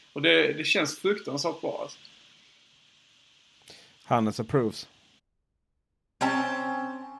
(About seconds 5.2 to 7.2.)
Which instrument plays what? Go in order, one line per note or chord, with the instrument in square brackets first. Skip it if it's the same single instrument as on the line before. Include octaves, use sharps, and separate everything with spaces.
[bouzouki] C4 C#4 G5 A5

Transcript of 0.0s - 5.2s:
Och det, det känns fruktansvärt bra alltså. Hannes approves.